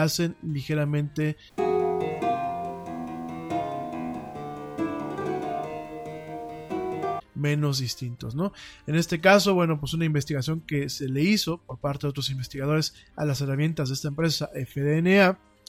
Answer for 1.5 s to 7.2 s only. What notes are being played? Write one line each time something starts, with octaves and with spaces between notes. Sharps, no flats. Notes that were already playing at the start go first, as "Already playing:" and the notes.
F2 F#4 G#4
F2
D#3
C3 F4 G4
F2
F2
E2
E2
E3
C#3 D#4 F4
E2
E2
D2
D3
D2
D3 D4 E4
D2
F#4
G4
D3
E4 F#4
D#2 D#4 F4
D#3
D#2
D#3
D#2
D#3
F#2 E4 F#4
D#3
F4 G4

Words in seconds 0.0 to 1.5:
hacen ligeramente